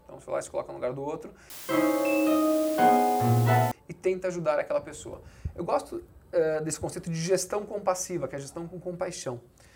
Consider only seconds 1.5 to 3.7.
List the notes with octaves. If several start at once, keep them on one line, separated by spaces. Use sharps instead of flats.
C#4 D#4 E4 C5
E7
D#5
B3 G#4 A#4 C5 F#5
A#2
A#4 B4 E5 F#5 A5